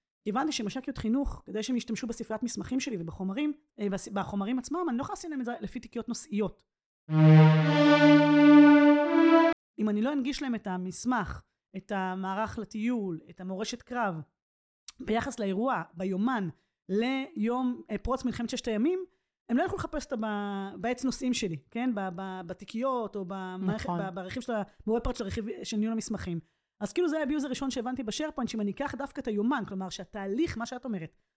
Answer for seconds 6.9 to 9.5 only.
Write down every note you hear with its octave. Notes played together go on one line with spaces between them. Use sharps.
D#3
D4
D4
E4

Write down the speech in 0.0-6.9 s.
הבנתי שמש"קיות חינוך, כדי שהם ישתמשו בספריית מסמכים שלי ובחומרים, אה, בחומרים עצמם, אני לא יכולה לשים להם את זה לפי תיקיות נושאיות.